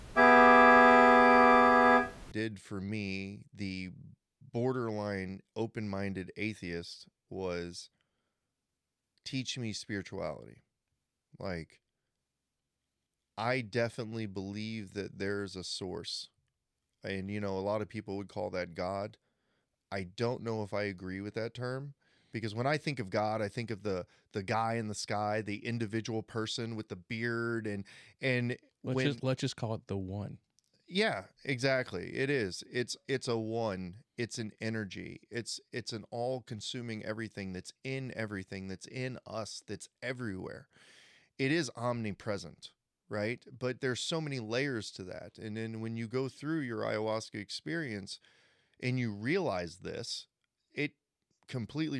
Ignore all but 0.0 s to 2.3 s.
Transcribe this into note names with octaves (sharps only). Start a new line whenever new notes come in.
B3 G4 G#4 E5 D6